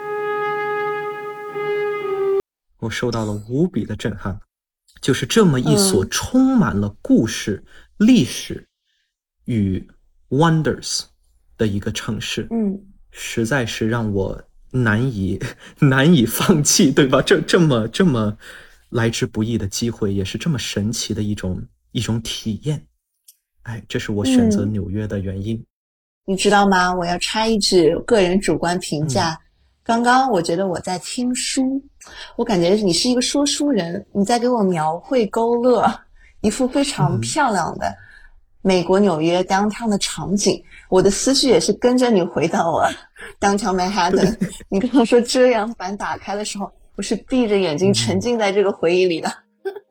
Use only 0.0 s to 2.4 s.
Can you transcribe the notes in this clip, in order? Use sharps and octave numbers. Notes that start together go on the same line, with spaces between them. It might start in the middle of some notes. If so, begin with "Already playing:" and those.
Already playing: G#4
G#4
G4